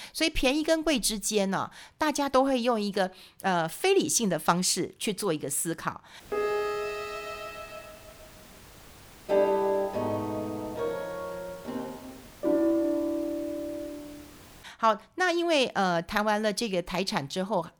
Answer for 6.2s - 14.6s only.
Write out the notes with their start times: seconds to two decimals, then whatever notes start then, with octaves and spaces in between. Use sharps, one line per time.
6.32 G#4 D#5 E5
9.29 G3 D4 E4 G4 A4 D#5
9.93 G#2 B2 A3 D#4
10.76 F3 A#4 C#5
11.65 D#2 C4
12.43 D4 E4 F#4 D5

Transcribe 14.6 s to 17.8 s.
好，那因为呃谈完了这个财产之后。